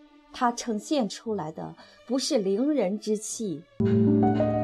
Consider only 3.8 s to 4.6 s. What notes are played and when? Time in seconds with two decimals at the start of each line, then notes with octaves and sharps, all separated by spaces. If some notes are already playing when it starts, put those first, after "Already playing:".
Already playing: A2 G3
3.90 A2
4.07 D4
4.23 A3 F#5
4.40 D#5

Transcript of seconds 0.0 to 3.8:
他呈现出来的不是凌人之气，